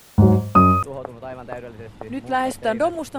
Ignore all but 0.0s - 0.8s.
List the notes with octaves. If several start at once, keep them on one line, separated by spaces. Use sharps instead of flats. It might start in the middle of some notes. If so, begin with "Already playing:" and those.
G#2 F#3
F#2 D#6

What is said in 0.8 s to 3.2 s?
tuhoutunut aivan täydellisesti. Nyt lähestytään Domusta,